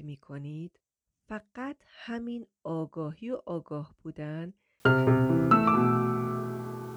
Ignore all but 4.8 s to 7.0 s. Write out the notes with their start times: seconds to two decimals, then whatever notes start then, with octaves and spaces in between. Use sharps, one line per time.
4.85 C3 F6
5.07 C3
5.29 E3
5.51 A3 E6
5.67 D6
5.74 B2